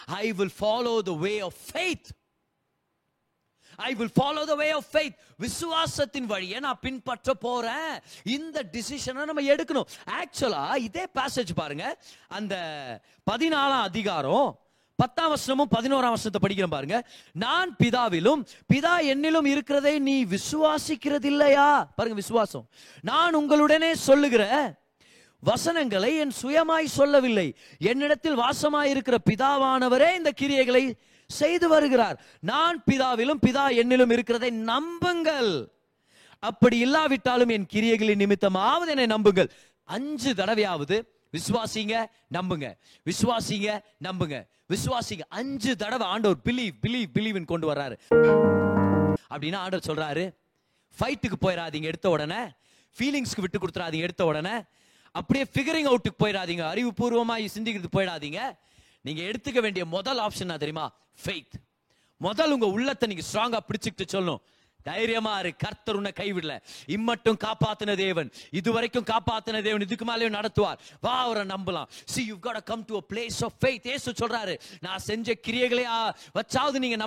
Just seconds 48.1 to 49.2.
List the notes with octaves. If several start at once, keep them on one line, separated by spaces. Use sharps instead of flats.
D#3 A#3 A#4
G#3
G2
G#3
G2
D#3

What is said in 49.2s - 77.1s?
அப்படின்னா ஆண்டவர் சொல்றாரு ஃபைட்டுக்கு போயிடாதீங்க எடுத்த உடனே ஃபீலிங்ஸ்க்கு விட்டு கொடுத்துறாதீங்க எடுத்த உடனே அப்படியே ஃபிகரிங் அவுட்டுக்கு போயிடாதீங்க அறிவுபூர்வமாக சிந்திக்கிறது போயிடாதீங்க நீங்க எடுத்துக்க வேண்டிய முதல் ஆப்ஷன் தெரியுமா? ஃபெய்த் முதல் உங்க உள்ளத்தை நீங்க ஸ்ட்ராங்கா பிடிச்சிக்கிட்டு சொல்லணும். தைரியமா இரு. கர்த்தர் உன்னை கைவிடல. இம்மட்டும் காப்பாத்தின தேவன். இதுவரைக்கும் காப்பாத்தின தேவன். இதுக்கு மேலேயும் நடத்துவார். வா அவரை நம்பலாம். See you got come to place a place of சொல்றாரு நான் செஞ்ச கிரியைகளையா வச்சாவது நீங்க